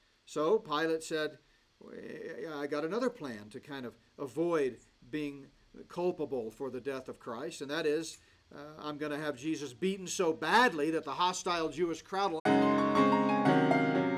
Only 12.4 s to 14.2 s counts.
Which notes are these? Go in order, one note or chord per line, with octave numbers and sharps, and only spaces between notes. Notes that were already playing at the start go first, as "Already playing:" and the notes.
F#2 C#3 G#3 D#4 F#5
C6
C#6
C#3 G#3 C4 C#6
A#5
G#5
C3 D#3 F#3 C#4 F#5
F5
C3 F#3 C#4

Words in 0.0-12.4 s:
So Pilate said, I got another plan to kind of avoid being culpable for the death of Christ, and that is uh, I'm going to have Jesus beaten so badly that the hostile Jewish crowd will